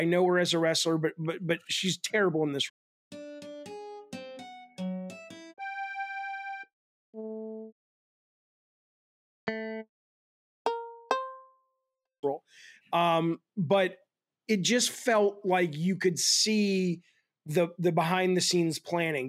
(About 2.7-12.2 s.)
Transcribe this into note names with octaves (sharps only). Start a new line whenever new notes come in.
D4
D4
G#4
C4
F#5
F#3
E5
E4
G5
A3
A3
A#4
C5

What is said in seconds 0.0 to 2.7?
I know her as a wrestler, but but but she's terrible in this